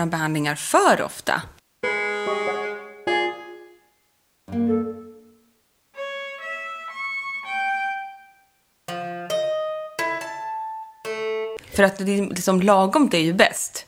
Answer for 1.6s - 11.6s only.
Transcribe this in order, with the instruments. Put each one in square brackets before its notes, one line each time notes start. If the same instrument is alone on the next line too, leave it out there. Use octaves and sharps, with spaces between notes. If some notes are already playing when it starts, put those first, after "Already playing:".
[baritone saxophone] G#3 [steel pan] B4
[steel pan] G4 D#5 C#6
C#5 F#5
[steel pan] F4 D5 [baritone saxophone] G#4
[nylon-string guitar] G2 A#3
[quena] A4
[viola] C#5
E5
C#6
G5
[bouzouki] F3
D#5
E4
A5
A3